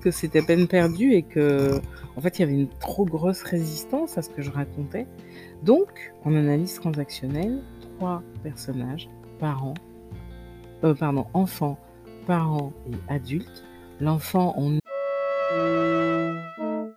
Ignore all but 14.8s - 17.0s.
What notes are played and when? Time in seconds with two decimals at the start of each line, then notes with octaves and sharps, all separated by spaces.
14.91 C#5 E5
15.52 E3 E4
16.59 A3 D#4